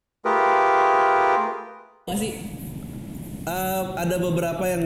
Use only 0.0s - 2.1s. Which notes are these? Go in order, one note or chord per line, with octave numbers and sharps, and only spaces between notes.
A3 F4 G4 G#4 A#4 B4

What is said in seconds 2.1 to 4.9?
gak sih? Eh, ada beberapa yang